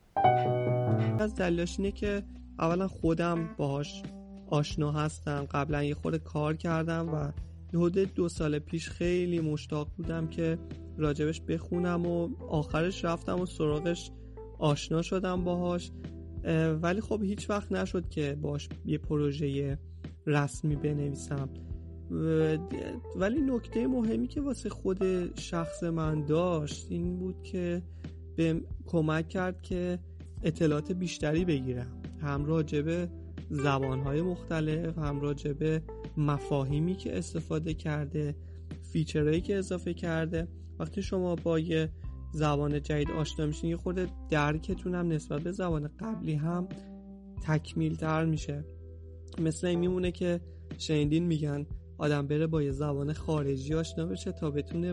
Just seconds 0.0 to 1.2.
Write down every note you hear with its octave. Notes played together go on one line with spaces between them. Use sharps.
G5
B2 F#5
B2
B2
A2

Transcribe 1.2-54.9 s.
از دلیلاش اینه که اولا خودم باهاش آشنا هستم. قبلا یه خورده کار کردم و حدود دو سال پیش خیلی مشتاق بودم که راجبش بخونم و آخرش رفتم و سراغش آشنا شدم باهاش. ولی خب هیچ وقت نشد که باش یه پروژه رسمی بنویسم. ولی نکته مهمی که واسه خود شخص من داشت این بود که به کمک کرد که اطلاعات بیشتری بگیرم. هم راجبه زبانهای مختلف هم راجبه مفاهیمی که استفاده کرده فیچرهایی که اضافه کرده. وقتی شما با یه زبان جدید آشنا میشین یه خورده درکتون هم نسبت به زبان قبلی هم تکمیل تر میشه. مثل این میمونه که شنیدین میگن آدم بره با یه زبان خارجی آشنا بشه تا بتونه